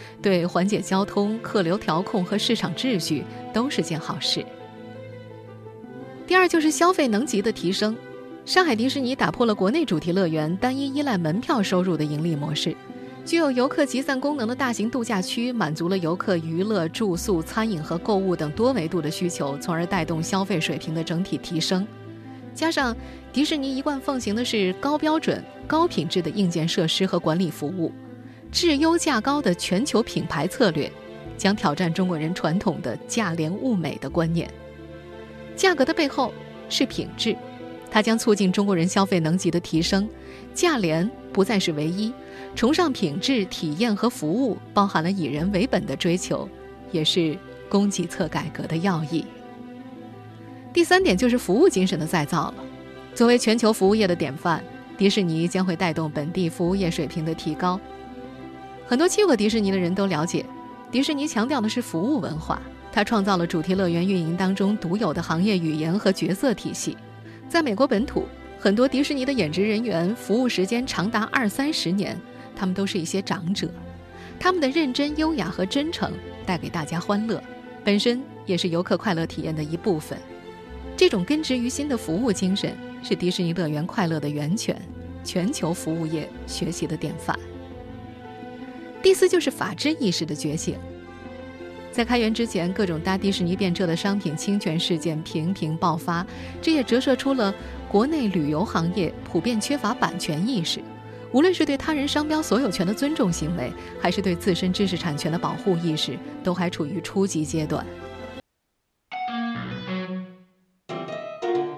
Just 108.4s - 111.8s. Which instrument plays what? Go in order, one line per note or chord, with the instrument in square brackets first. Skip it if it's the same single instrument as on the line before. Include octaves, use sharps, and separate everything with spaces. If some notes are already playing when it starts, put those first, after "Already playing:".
[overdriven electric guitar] F#5
A#3
B1
B4
F#3
[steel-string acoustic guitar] E3 G3 C4
D#5 E5
A3 F4 F#4 A#4
D3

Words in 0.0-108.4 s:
对缓解交通、客流调控和市场秩序都是件好事。第二就是消费能级的提升，上海迪士尼打破了国内主题乐园单一依赖门票收入的盈利模式，具有游客集散功能的大型度假区满足了游客娱乐、住宿、餐饮和购物等多维度的需求，从而带动消费水平的整体提升。加上迪士尼一贯奉行的是高标准、高品质的硬件设施和管理服务，质优价高的全球品牌策略，将挑战中国人传统的价廉物美的观念。价格的背后是品质，它将促进中国人消费能级的提升。价廉不再是唯一，崇尚品质、体验和服务，包含了以人为本的追求，也是供给侧改革的要义。第三点就是服务精神的再造了。作为全球服务业的典范，迪士尼将会带动本地服务业水平的提高。很多去过迪士尼的人都了解，迪士尼强调的是服务文化，它创造了主题乐园运营当中独有的行业语言和角色体系。在美国本土，很多迪士尼的演职人员服务时间长达二三十年，他们都是一些长者，他们的认真、优雅和真诚带给大家欢乐，本身也是游客快乐体验的一部分。这种根植于心的服务精神是迪士尼乐园快乐的源泉，全球服务业学习的典范。第四就是法治意识的觉醒。在开园之前，各种搭迪士尼便车的商品侵权事件频频爆发，这也折射出了国内旅游行业普遍缺乏版权意识。无论是对他人商标所有权的尊重行为，还是对自身知识产权的保护意识，都还处于初级阶段。